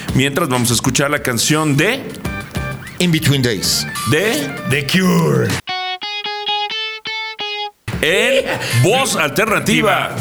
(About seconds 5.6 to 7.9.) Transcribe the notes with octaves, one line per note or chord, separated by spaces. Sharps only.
F#4
G#4
G#4
G#4
A4
A4
G#4